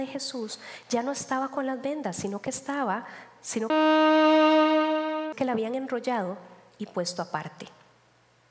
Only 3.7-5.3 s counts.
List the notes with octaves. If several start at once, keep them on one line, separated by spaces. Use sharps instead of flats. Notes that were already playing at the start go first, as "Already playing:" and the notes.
Already playing: D#4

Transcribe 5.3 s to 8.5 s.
que la habían enrollado y puesto aparte.